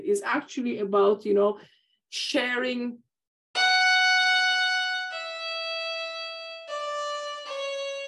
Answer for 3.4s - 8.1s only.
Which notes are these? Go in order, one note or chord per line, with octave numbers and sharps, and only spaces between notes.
F#5
E5
D5
C#5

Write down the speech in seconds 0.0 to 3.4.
It's actually about you know sharing